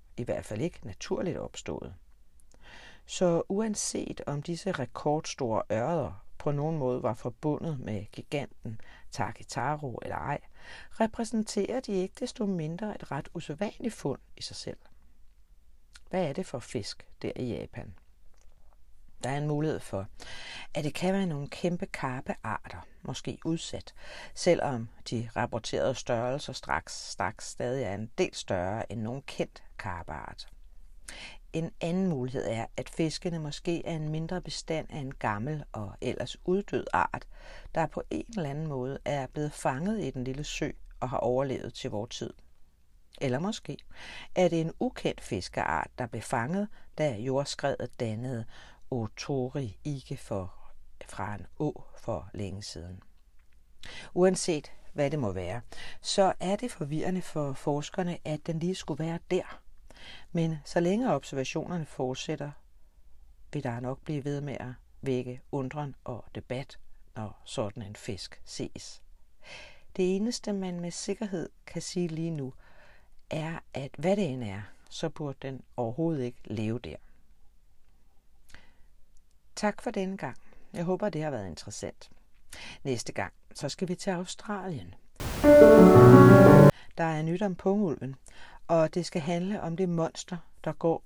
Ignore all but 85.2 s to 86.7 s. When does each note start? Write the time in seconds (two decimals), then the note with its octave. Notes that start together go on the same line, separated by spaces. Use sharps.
85.44 D4
85.61 A3
85.77 F#3
85.94 B2
86.12 C#4
86.29 G3
86.46 D3